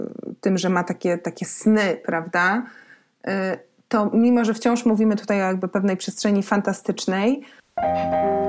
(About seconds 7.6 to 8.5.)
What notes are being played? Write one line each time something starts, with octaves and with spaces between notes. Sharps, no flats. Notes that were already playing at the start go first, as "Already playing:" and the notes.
F5
F2 D#5 G5
F2
D#5 G5
G3